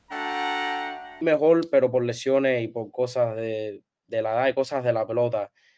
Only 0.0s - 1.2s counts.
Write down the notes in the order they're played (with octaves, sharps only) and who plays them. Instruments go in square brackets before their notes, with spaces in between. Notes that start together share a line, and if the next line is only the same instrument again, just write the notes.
[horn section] A3 D4 F#4 F#5 G5 A#5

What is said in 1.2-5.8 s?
mejor, pero por lesiones y por cosas de, de la edad y cosas de la pelota